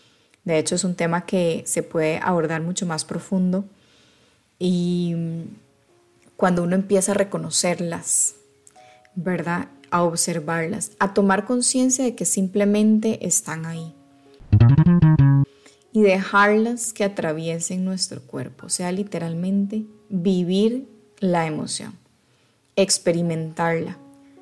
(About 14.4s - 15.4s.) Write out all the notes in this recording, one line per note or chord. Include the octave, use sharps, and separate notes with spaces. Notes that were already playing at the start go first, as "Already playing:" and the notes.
G#2
A#2
C#3
D#3
F3
D#3
C#3